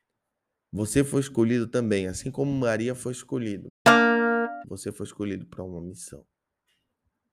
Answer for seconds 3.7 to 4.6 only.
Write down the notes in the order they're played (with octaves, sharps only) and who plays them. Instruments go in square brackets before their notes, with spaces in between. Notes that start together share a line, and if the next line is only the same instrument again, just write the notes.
[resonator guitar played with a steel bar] A#3 [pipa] D4 F5